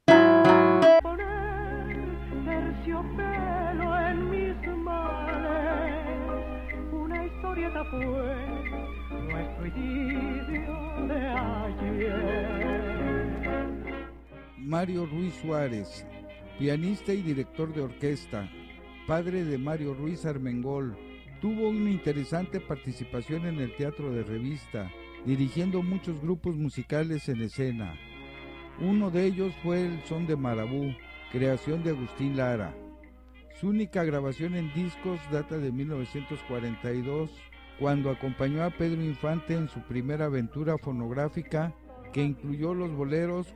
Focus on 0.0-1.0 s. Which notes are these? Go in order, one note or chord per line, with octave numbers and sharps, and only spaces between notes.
G#2 F#3 E4
G#2 F#3
E4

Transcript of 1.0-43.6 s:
poner terciopelo en mis males. Una historieta fue nuestro idilio de ayer. Mario Ruiz Suárez, pianista y director de orquesta, padre de Mario Ruiz Armengol, tuvo una interesante participación en el teatro de revista, dirigiendo muchos grupos musicales en escena. Uno de ellos fue el Son de Marabú, creación de Agustín Lara. Su única grabación en discos data de 1942, cuando acompañó a Pedro Infante en su primera aventura fonográfica que incluyó los boleros